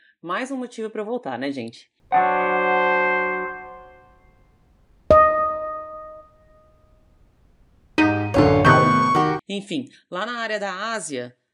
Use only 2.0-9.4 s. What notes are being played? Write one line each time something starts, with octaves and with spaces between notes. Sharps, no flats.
F#3 D4 C5 F#5
D#5
G#2 D#4 G4 D#7
A1 F#2 D3 F4 G#4 C#5
A2 C3 D#3 A3 B3 C#6 F#6 G6
D#3 F#4 G4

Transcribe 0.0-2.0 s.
Mais um motivo para voltar, né, gente?